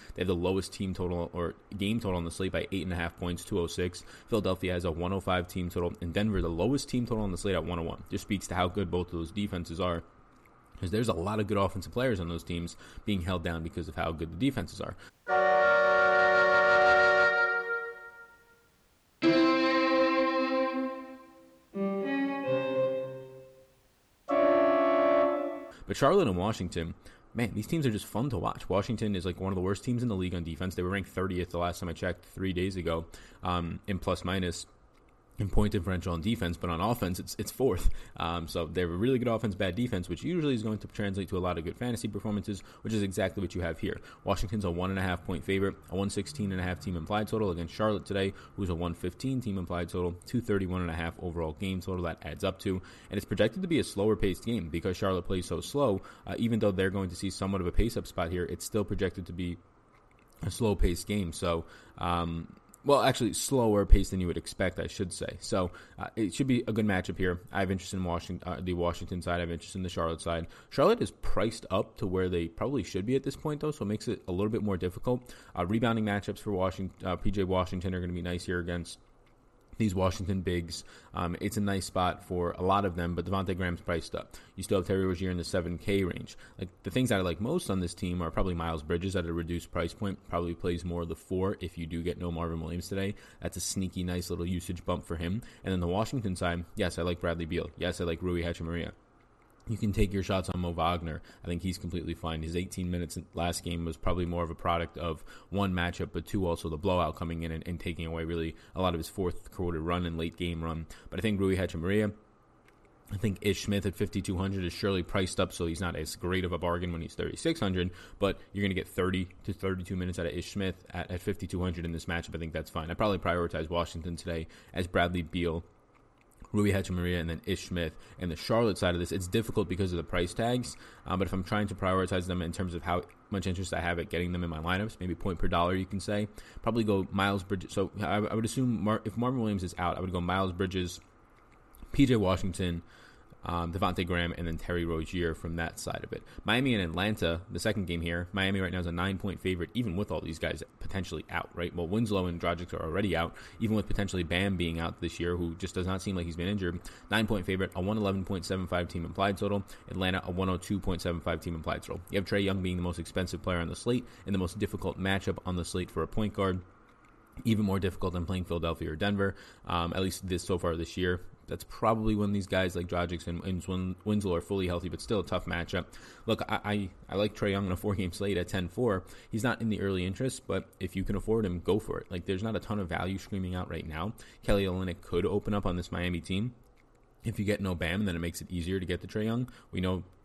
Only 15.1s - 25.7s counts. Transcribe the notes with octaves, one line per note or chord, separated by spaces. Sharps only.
F#3 F#4 A#4 D5
C4 E4
G3
C#4
C3 C5
C#4 D4 F4 C#5 D5 E5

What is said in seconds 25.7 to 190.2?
But Charlotte and Washington, man, these teams are just fun to watch. Washington is like one of the worst teams in the league on defense. They were ranked 30th the last time I checked three days ago um, in plus minus in point differential on defense, but on offense, it's it's fourth. Um, so they have a really good offense, bad defense, which usually is going to translate to a lot of good fantasy performances, which is exactly what you have here. Washington's a one and a half point favorite, a 116 and a half team implied total against Charlotte today, who's a 115 team implied total, 231 and a half overall game total that adds up to, and it's projected to be a slower paced game because Charlotte plays so slow. Uh, even though they're going to see somewhat of a pace up spot here, it's still projected to be a slow paced game. So, um, well, actually, slower pace than you would expect, I should say. So uh, it should be a good matchup here. I have interest in Washington, uh, the Washington side. I have interest in the Charlotte side. Charlotte is priced up to where they probably should be at this point, though, so it makes it a little bit more difficult. Uh, rebounding matchups for Washington, uh, PJ Washington are going to be nice here against these Washington bigs. Um, it's a nice spot for a lot of them, but Devonte Graham's priced up. You still have Terry Rozier in the 7K range. Like the things that I like most on this team are probably Miles Bridges at a reduced price point. Probably plays more of the four if you do get no Marvin Williams today. That's a sneaky, nice little usage bump for him. And then the Washington side, yes, I like Bradley Beal. Yes, I like Rui Hachimura you can take your shots on Mo Wagner. I think he's completely fine. His 18 minutes last game was probably more of a product of one matchup, but two also the blowout coming in and, and taking away really a lot of his fourth quarter run and late game run. But I think Rui Hachimura, I think Ish Smith at 5,200 is surely priced up, so he's not as great of a bargain when he's 3,600, but you're going to get 30 to 32 minutes out of Ish Smith at, at 5,200 in this matchup. I think that's fine. I probably prioritize Washington today as Bradley Beal Rui Hachimura, and then Ish Smith. And the Charlotte side of this, it's difficult because of the price tags. Um, but if I'm trying to prioritize them in terms of how much interest I have at getting them in my lineups, maybe point per dollar, you can say, probably go Miles Bridges. So I, I would assume Mar- if Marvin Williams is out, I would go Miles Bridges, PJ Washington, um, Devonte Graham, and then Terry Rozier from that side of it. Miami and Atlanta, the second game here. Miami right now is a nine point favorite, even with all these guys potentially out, right? Well, Winslow and Dragic are already out, even with potentially Bam being out this year, who just does not seem like he's been injured. Nine point favorite, a 111.75 team implied total. Atlanta, a 102.75 team implied total. You have Trae Young being the most expensive player on the slate and the most difficult matchup on the slate for a point guard even more difficult than playing Philadelphia or Denver, um, at least this so far this year. That's probably when these guys like Dragic and, and Winslow are fully healthy, but still a tough matchup. Look, I, I, I like Trae Young in a four game slate at 10 4. He's not in the early interest, but if you can afford him, go for it. Like, there's not a ton of value screaming out right now. Kelly Olynyk could open up on this Miami team if you get no Bam, then it makes it easier to get the Trae Young. We know